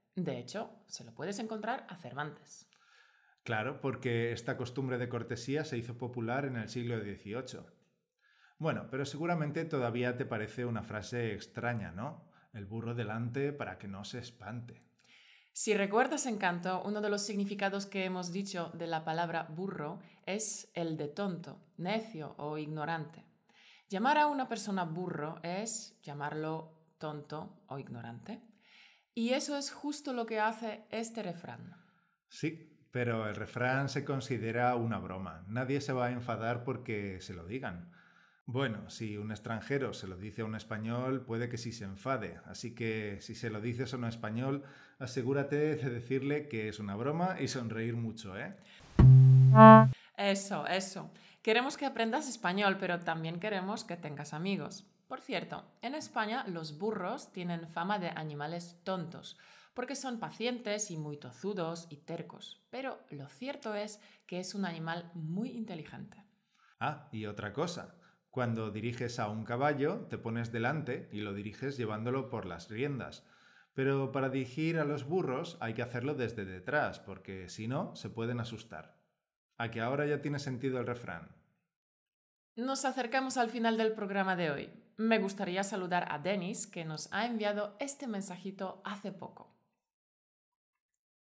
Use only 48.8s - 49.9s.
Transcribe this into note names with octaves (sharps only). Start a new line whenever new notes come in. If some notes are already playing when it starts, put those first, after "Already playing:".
C3
A3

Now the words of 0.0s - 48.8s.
De hecho, se lo puedes encontrar a Cervantes. Claro, porque esta costumbre de cortesía se hizo popular en el siglo XVIII. Bueno, pero seguramente todavía te parece una frase extraña, ¿no? El burro delante para que no se espante. Si recuerdas, Encanto, uno de los significados que hemos dicho de la palabra burro es el de tonto, necio o ignorante. Llamar a una persona burro es llamarlo tonto o ignorante. Y eso es justo lo que hace este refrán. Sí, pero el refrán se considera una broma. Nadie se va a enfadar porque se lo digan. Bueno, si un extranjero se lo dice a un español, puede que sí se enfade. Así que si se lo dices a un español, asegúrate de decirle que es una broma y sonreír mucho, ¿eh?